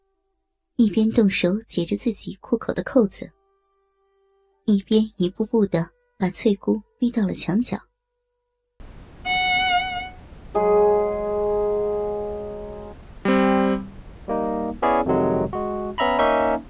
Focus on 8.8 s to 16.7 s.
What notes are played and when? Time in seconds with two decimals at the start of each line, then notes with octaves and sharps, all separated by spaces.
9.26 F#5
10.54 F#3 G#3 G#4
13.25 G3 C4
14.28 G3 A#3 D#4
14.82 B3 C#4 E4 G#4 C#5 D5
15.06 F2 C3 D#3 F#3 G#3
15.53 G#3 F#4
15.98 B3 C#4 E5 A#5 B5
16.19 A#3 C#4 D#4 E5